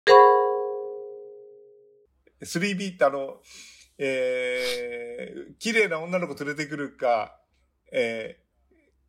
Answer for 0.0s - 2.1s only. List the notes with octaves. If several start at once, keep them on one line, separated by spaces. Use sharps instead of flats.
G#4 A#4 C5 F#5 B5 C#6